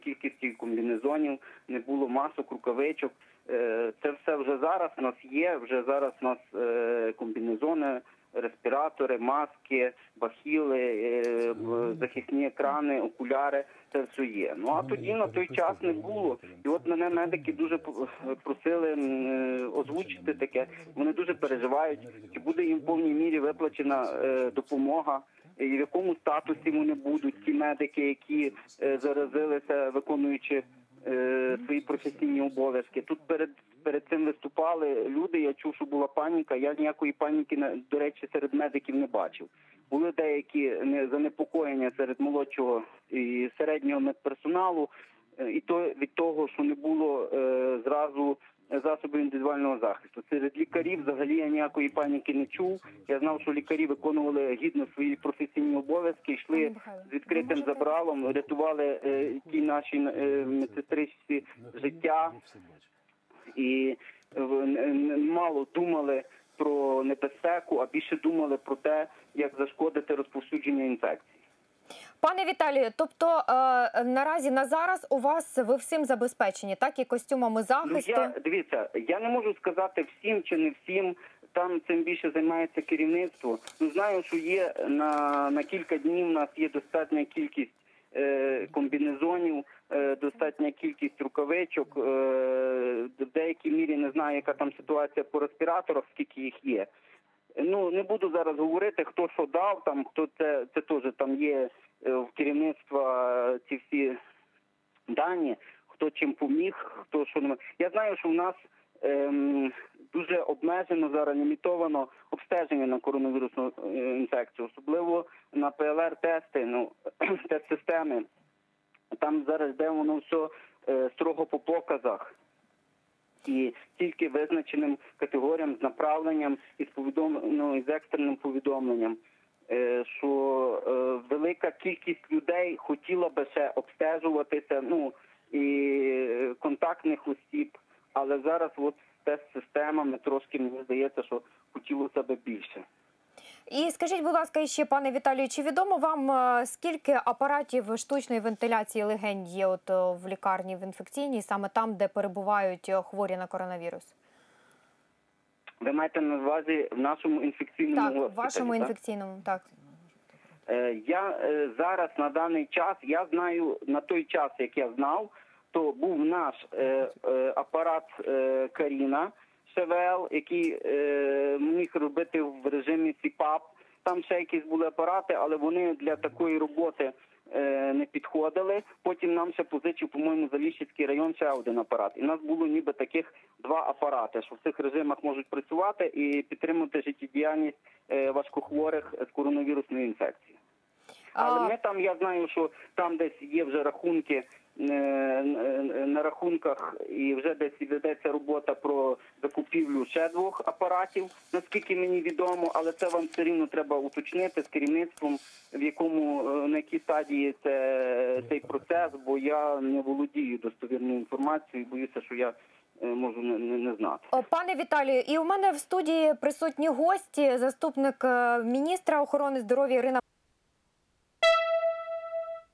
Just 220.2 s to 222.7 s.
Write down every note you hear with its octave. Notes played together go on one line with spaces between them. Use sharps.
E5